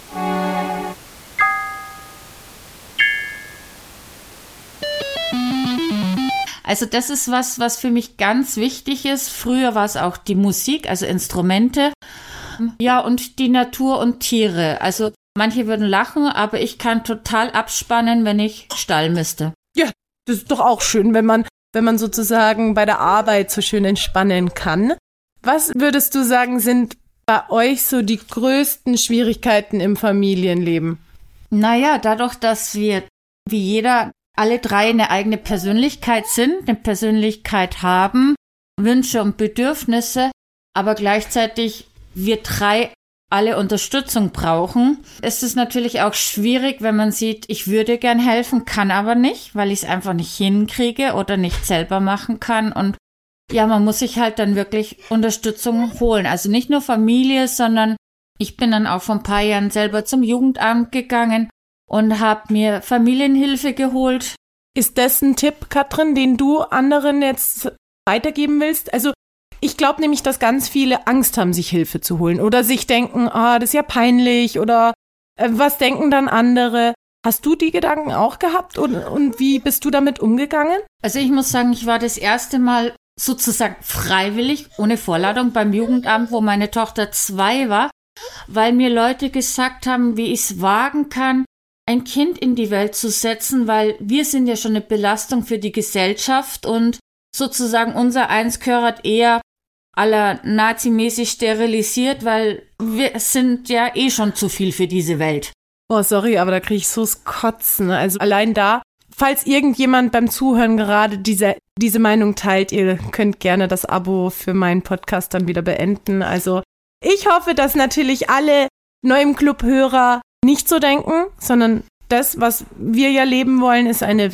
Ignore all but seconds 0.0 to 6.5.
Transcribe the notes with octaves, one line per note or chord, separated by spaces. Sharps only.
F#3 D4 F#4 G#4
G5 D#6 G#6 C7
G#6 A6 C7 C#7 F7 G7
D5
C#5
E5
B3
C4
B3
E4
G#3
F#3
C4
G5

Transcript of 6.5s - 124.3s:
Also das ist was, was für mich ganz wichtig ist. Früher war es auch die Musik, also Instrumente. Ja, und die Natur und Tiere. Also manche würden lachen, aber ich kann total abspannen, wenn ich Stall müsste. Ja, das ist doch auch schön, wenn man, wenn man sozusagen bei der Arbeit so schön entspannen kann. Was würdest du sagen, sind bei euch so die größten Schwierigkeiten im Familienleben? Naja, dadurch, dass wir wie jeder alle drei eine eigene Persönlichkeit sind, eine Persönlichkeit haben, Wünsche und Bedürfnisse, aber gleichzeitig wir drei alle Unterstützung brauchen, ist es natürlich auch schwierig, wenn man sieht, ich würde gern helfen, kann aber nicht, weil ich es einfach nicht hinkriege oder nicht selber machen kann. Und ja, man muss sich halt dann wirklich Unterstützung holen. Also nicht nur Familie, sondern ich bin dann auch vor ein paar Jahren selber zum Jugendamt gegangen und habe mir Familienhilfe geholt. Ist das ein Tipp, Katrin, den du anderen jetzt weitergeben willst? Also ich glaube nämlich, dass ganz viele Angst haben, sich Hilfe zu holen oder sich denken, ah, das ist ja peinlich oder äh, was denken dann andere? Hast du die Gedanken auch gehabt und, und wie bist du damit umgegangen? Also ich muss sagen, ich war das erste Mal sozusagen freiwillig, ohne Vorladung beim Jugendamt, wo meine Tochter zwei war, weil mir Leute gesagt haben, wie ich es wagen kann, ein Kind in die Welt zu setzen, weil wir sind ja schon eine Belastung für die Gesellschaft und sozusagen unser Eins gehört eher aller nazimäßig sterilisiert, weil wir sind ja eh schon zu viel für diese Welt. Oh, sorry, aber da kriege ich so das Kotzen. Also allein da, falls irgendjemand beim Zuhören gerade diese, diese Meinung teilt, ihr könnt gerne das Abo für meinen Podcast dann wieder beenden. Also ich hoffe, dass natürlich alle neu im Club-Hörer nicht so denken, sondern das, was wir ja leben wollen, ist eine